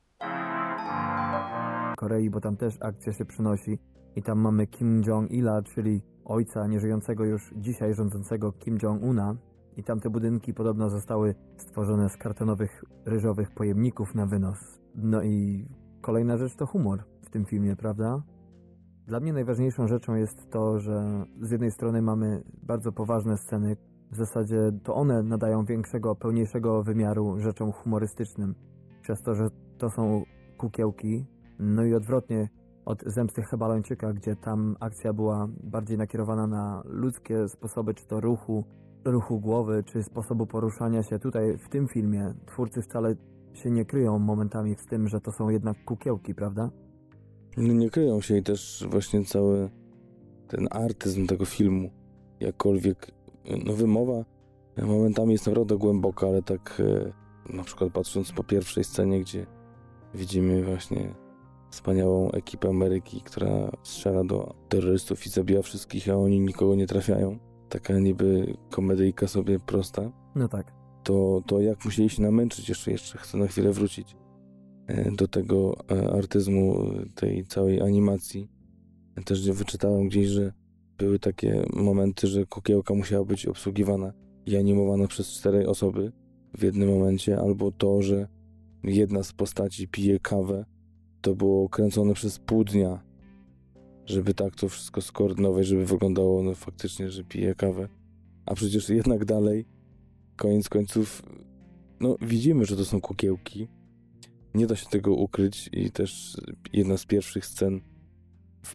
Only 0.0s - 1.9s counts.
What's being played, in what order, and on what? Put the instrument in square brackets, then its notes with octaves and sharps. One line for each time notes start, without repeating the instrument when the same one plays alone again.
[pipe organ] C#3 F3 A3 C4 E4 [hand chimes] F5
[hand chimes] A5
[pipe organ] G2 D3 F3 A#3 [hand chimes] G#5
[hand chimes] G5
D5
[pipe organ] A#2 F3 A#3 D#4